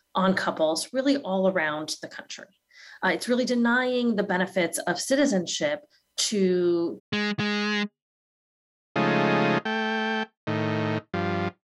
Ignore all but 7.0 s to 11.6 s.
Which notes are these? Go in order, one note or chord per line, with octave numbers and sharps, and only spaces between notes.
G#3
G#3
C#3 F3 G#3 A3 D#4
A3 G5
A2 D#3
G2 F3